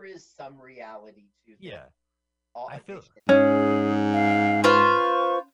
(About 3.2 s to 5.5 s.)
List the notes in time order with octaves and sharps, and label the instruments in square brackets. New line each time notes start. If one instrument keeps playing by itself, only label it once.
[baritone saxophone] G#2 [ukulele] C#4 [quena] G#4
[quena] F5
[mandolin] F4 B4 C5 [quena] C#6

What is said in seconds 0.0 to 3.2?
is some reality to the yeah. audition I